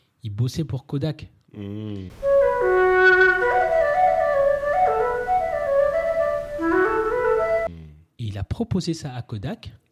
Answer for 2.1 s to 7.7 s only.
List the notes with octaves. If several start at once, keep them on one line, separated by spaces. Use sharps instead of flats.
C#5
B4
F#4
B4
F#5
E5
E5
D5
F#5
E5
D5
C#5
D5
D5
F#5
A4
B4
F#5
E5
D5
C#5
D5
E5
E5
D5
E4
F#4
A4
A4
B4
A4
E5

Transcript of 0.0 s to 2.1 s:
il bossait pour Kodak. Mmh.